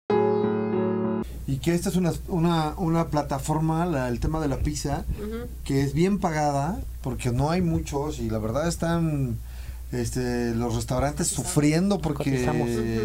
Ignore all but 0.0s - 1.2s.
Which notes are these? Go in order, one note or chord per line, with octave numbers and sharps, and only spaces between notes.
A2 F#3 G#4
A2 F#3
A2 F#3
A2